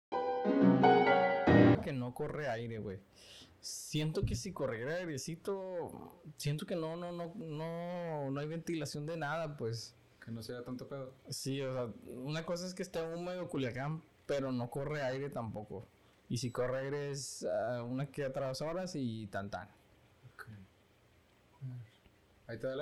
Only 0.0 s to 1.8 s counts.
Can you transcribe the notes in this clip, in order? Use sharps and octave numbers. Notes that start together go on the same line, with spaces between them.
B4 G5
G#3 B3 C#4
C3 F#3
G#4 A#4 F#5 G5
C#5 G5 F6 B6
A1 E2 G2 A#2 G3 A#6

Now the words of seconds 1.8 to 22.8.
de que no corre aire, güey. Siento que si corriera airecito, siento que no, no, no, no, no hay ventilación de nada, pues. Que no sea tanto pedo. Sí, o sea, una cosa es que esté húmedo Culiacán, pero no corre aire tampoco. Y si corre aire es uh, una que otras horas y tan tan. ¿Ahí te da el